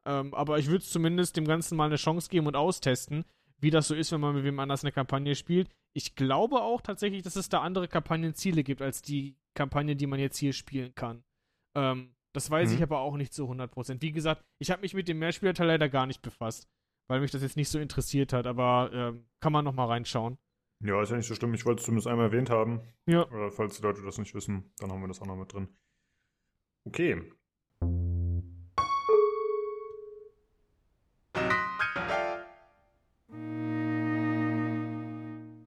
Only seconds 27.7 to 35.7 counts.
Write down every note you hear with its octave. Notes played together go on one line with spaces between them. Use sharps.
F2
C#6
G#4 A4
D1 C3 F#3 D#4 E7
C6 D#6 F#6 A#6 B6 D7
D#6 F6 G6 G#6 C#7 D#7
D#1 A#1 F3 F6
F4 A4 D5 E5 F5 G5
A#2 D#4